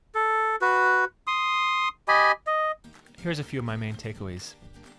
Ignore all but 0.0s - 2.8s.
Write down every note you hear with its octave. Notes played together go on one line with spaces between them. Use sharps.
A4
F#4 B4
C6 D#6
G4 D#5 G#5 B5
D#5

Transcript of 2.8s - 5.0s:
Here's a few of my main takeaways.